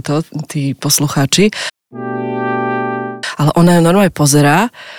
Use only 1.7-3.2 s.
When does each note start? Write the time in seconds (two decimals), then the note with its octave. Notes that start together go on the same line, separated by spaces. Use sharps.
1.92 B2 A3 D4 G4